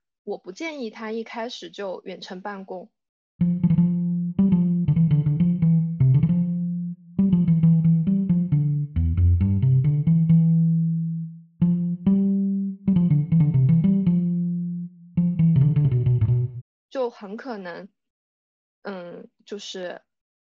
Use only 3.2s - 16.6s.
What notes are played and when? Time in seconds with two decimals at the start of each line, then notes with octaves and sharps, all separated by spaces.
3.41 F3
3.63 F3
3.70 E3
3.78 F3
4.39 G3
4.52 F3
4.88 D3
4.96 E3
5.11 D3
5.26 D3
5.40 F3
5.62 E3
6.00 C3
6.14 D3
6.23 E3
6.29 F3
7.19 G3
7.33 F3
7.48 E3
7.63 E3
7.84 E3
8.07 G3
8.29 F3
8.52 D3
8.96 E2
9.17 F2
9.41 G2
9.62 C3
9.84 D3
10.07 E3
10.29 E3
11.62 F3
12.06 G3
12.88 G3
12.96 F3
13.10 D3
13.32 E3
13.40 D3
13.54 C3
13.69 E3
13.84 G3
14.06 F3
15.17 F3
15.39 E3
15.56 C3
15.61 D3
15.76 D3
15.85 C3
15.91 B2
16.06 B2
16.21 A2
16.28 B2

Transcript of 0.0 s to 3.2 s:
我不建议他一开始就远程办公，